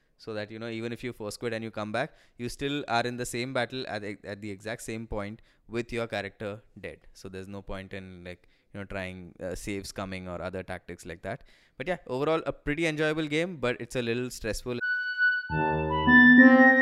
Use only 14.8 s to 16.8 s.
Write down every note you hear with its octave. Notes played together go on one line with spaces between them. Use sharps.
F#6
D#2 A5
B5
B3 A6
C4 A#6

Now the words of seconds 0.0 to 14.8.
So that you know, even if you force quit and you come back, you still are in the same battle at the, at the exact same point with your character dead. So there's no point in like you know trying uh, saves coming or other tactics like that. But yeah, overall a pretty enjoyable game, but it's a little stressful.